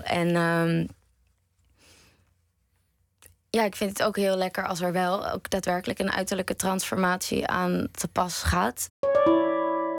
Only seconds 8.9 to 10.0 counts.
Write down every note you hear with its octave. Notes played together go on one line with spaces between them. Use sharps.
C#5
D5
E4